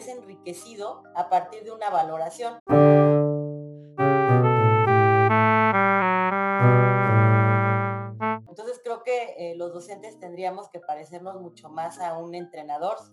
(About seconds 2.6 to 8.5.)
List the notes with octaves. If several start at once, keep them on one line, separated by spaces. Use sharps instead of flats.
D3 G4
C#3 G4
B2
A4
A2
A2 G4
A3
G3
F#3
G3
B2
A2
A3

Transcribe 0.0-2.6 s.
es enriquecido a partir de una valoración.